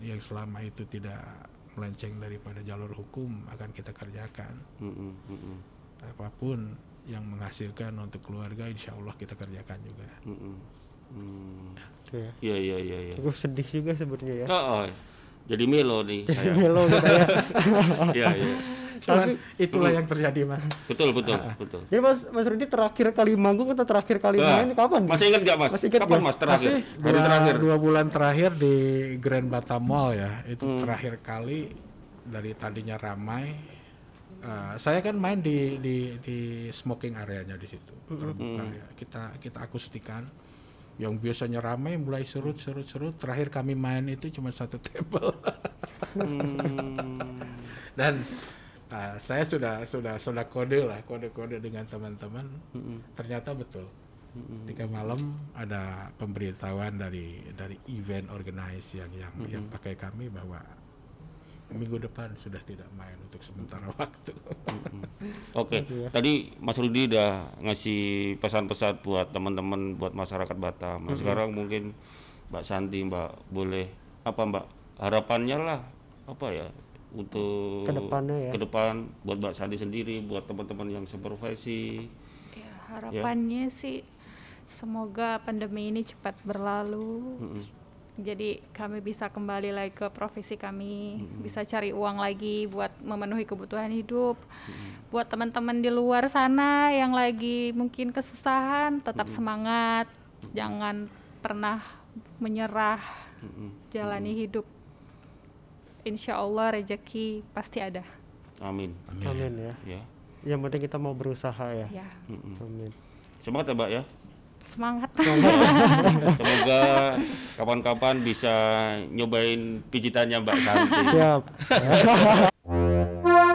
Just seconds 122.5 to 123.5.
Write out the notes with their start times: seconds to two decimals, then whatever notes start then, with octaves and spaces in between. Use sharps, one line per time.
122.67 F2
123.25 F4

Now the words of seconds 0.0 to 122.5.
yang selama itu tidak melenceng daripada jalur hukum akan kita kerjakan mm-mm, apa pun yang menghasilkan untuk keluarga insya Allah kita kerjakan juga. Hmm. Gitu ya. Iya iya iya iya. Gue sedih juga sebenarnya ya. Oh, oh. Jadi melo nih saya. Melo gitu ya. Iya iya. Cuman itulah yang terjadi mas Betul betul betul. Jadi Mas Mas Rudi terakhir kali manggung atau terakhir kali Nah, main kapan? Masih ingat nggak mas? Masih ingat Kapan nggak? mas terakhir? Masih Hari dua, terakhir. dua bulan terakhir di Grand Batam Mall ya itu terakhir kali dari tadinya ramai Eh, saya kan main di di di smoking areanya di situ terbuka ya kita kita akustikan yang biasanya ramai mulai serut serut serut. Terakhir kami main itu cuma satu table. Dan eh, saya sudah sudah sudah kode lah kode kode dengan teman-teman. Ternyata betul. Ketika malam ada pemberitahuan dari dari event organize yang yang yang pakai kami bahwa minggu depan sudah tidak main untuk sementara waktu. Oke, tadi Mas Rudi udah ngasih pesan-pesan buat teman-teman, buat masyarakat Batam. Nah, sekarang mungkin Mbak Santi, Mbak boleh apa Mbak harapannya lah apa ya untuk Ke depannya ya. ke depan buat Mbak Santi sendiri, buat teman-teman yang seprofesi. Ya, harapannya sih semoga pandemi ini cepat berlalu. Jadi kami bisa kembali lagi ke profesi kami, bisa cari uang lagi buat memenuhi kebutuhan hidup. Buat teman-teman di luar sana yang lagi mungkin kesusahan, tetap semangat, jangan pernah menyerah, jalani hidup. Insya Allah rezeki pasti ada. Amin. Amin ya. Ya. Yang penting kita mau berusaha ya. Ya. Amin. Semangat ya Mbak ya. Semangat. Semoga kapan-kapan bisa nyobain pijitannya Mbak Santi. Siap.